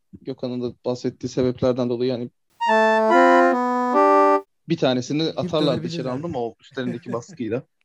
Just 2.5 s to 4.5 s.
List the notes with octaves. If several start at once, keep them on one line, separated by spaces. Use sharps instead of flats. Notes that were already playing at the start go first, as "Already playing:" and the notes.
A#5
A3 A5
C4 F4 B5
B3
D4 G4